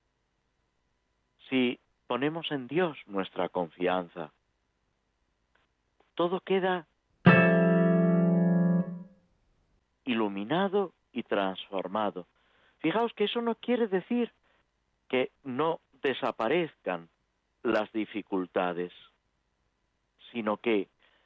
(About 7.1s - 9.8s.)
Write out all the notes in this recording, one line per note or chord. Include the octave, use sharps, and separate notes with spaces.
F3 G3 C#4 A4 E5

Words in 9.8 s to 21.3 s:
iluminado y transformado. Fijaos que eso no quiere decir que no desaparezcan las dificultades, sino que